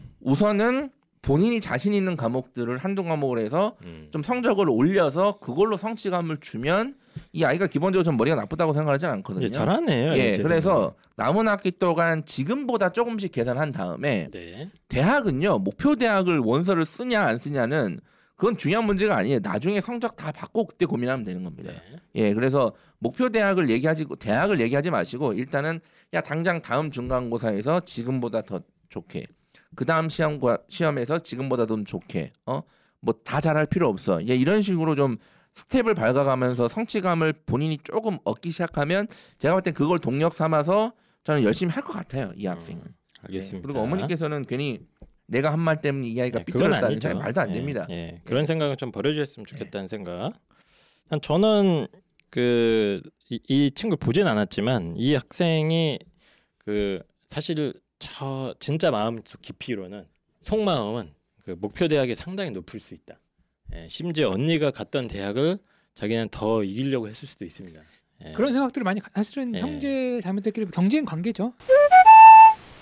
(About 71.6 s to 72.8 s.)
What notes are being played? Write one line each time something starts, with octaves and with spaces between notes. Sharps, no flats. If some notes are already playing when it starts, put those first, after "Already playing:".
C5
D5
F#5
A5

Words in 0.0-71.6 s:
우선은 본인이 자신 있는 과목들을 한두 과목을 해서 음. 좀 성적을 올려서 그걸로 성취감을 주면 이 아이가 기본적으로 좀 머리가 나쁘다고 생각하지 않거든요. 예, 잘하네요. 예, 제 그래서 남은 학기 동안 지금보다 조금씩 계산한 다음에. 네. 대학은요 목표 대학을 원서를 쓰냐 안 쓰냐는 그건 중요한 문제가 아니에요. 나중에 성적 다 받고 그때 고민하면 되는 겁니다. 네. 예, 그래서 목표 대학을 얘기하지 대학을 얘기하지 마시고 일단은 야 당장 다음 중간고사에서 지금보다 더 좋게 그 다음 시험과 시험에서 지금보다 더 좋게 어 뭐 다 잘할 필요 없어. 예, 이런 식으로 좀 스텝을 밟아가면서 성취감을 본인이 조금 얻기 시작하면 제가 볼 땐 그걸 동력 삼아서 저는 열심히 할 것 같아요 이 학생은. 알겠습니다. 예, 그리고 어머니께서는 괜히 내가 한 말 때문에 이 아이가 네, 그건 삐뚤었다는. 잘 말도 안 예, 됩니다. 예, 그런 생각은 좀 버려주셨으면 좋겠다는 생각. 한 저는 그이 친구 보진 않았지만 이 학생이 그 사실 저 진짜 마음 속 깊이로는 속마음은 그 목표 대학이 상당히 높을 수 있다. 예, 심지어 언니가 갔던 대학을 자기는 더 이기려고 했을 수도 있습니다. 예. 그런 생각들을 많이 가- 사실은 예. 형제 자매들끼리 경쟁 관계죠.